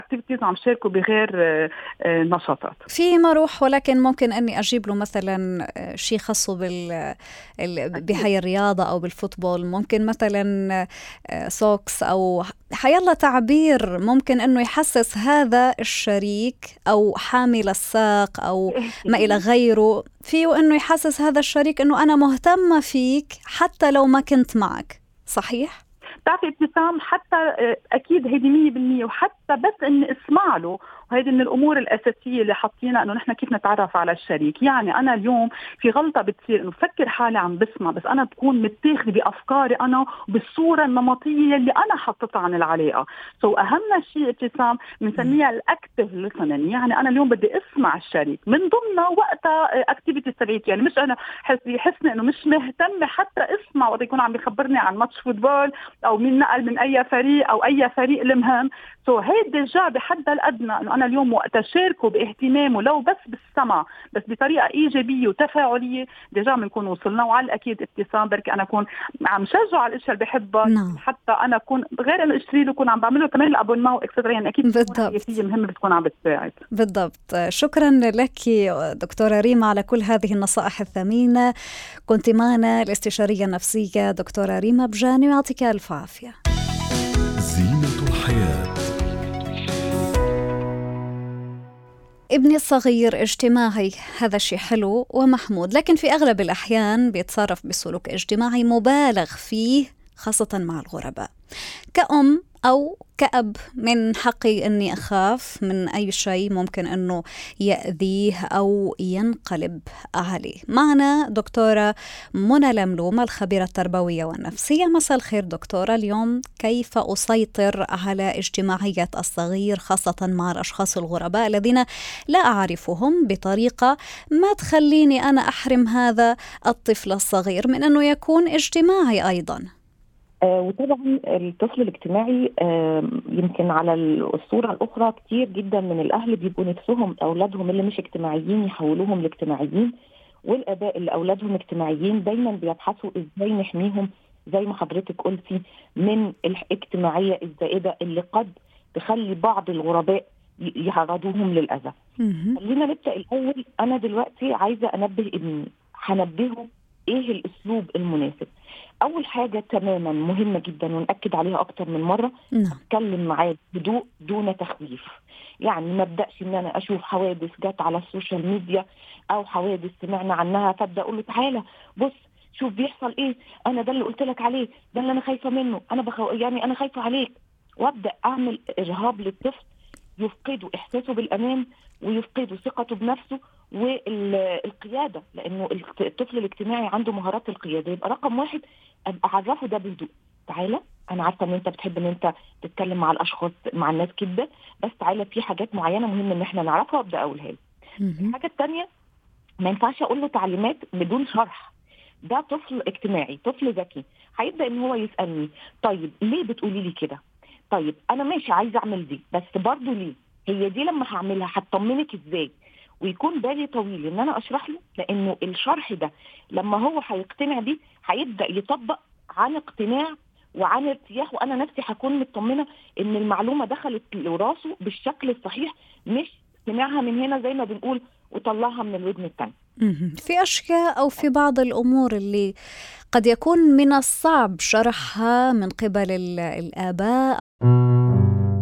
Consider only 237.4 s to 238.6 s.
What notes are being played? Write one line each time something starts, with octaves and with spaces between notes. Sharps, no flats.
B2
G2